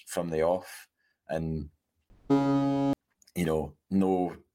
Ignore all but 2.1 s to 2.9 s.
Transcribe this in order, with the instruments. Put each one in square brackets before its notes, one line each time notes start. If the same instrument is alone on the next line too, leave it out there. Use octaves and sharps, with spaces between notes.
[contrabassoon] C#3